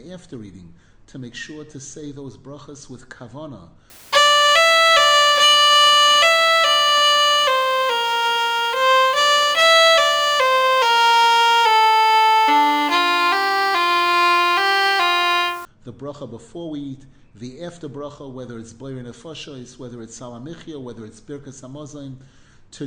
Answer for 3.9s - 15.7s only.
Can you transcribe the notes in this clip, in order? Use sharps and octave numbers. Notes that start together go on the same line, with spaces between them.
D5
E5
D5
D5
E5
D5
C5
A#4
C5
D5
E5
D5
C5
A#4
A4
D4
F4
G4
F4
G4
F4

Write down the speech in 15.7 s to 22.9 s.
The bracha before we eat, the after bracha, whether it's Boyer Nefashos, whether it's Salamichia, whether it's Birkas Hamazon, to,